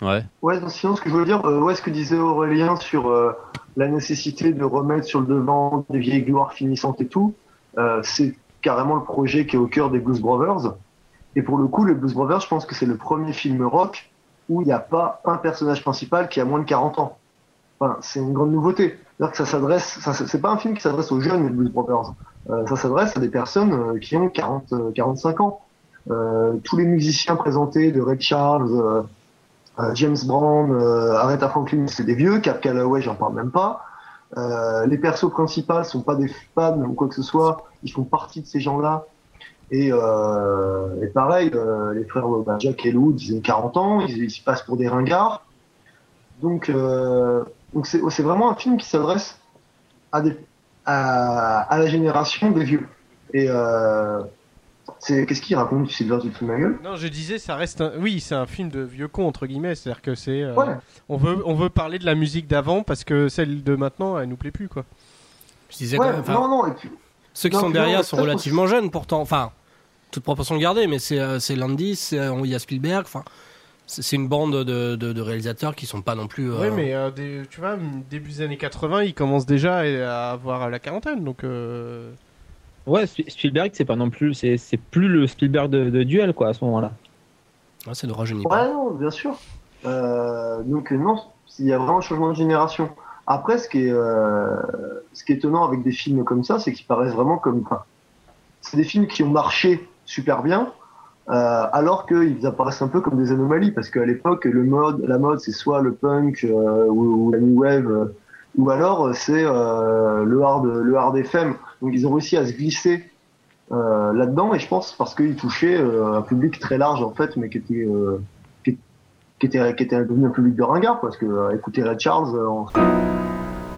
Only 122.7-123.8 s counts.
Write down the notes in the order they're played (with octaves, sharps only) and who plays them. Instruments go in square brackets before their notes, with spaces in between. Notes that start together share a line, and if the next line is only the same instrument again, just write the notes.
[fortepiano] B1 F3 B3 D#4 E4 D#6